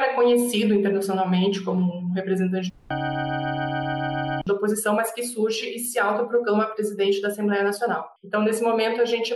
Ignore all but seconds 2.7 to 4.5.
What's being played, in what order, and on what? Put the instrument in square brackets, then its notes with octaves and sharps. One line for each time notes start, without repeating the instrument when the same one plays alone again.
[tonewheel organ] C#3 D#4 F#5 G5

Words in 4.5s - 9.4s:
da oposição, mas que surge e se autoproclama presidente da Assembleia Nacional. Então, nesse momento, a gente